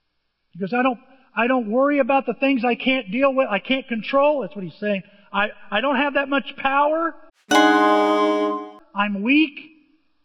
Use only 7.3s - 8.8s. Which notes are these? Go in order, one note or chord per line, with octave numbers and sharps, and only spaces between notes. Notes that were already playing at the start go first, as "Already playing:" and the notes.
G#3 D4 D#4 F#5 G#5 C6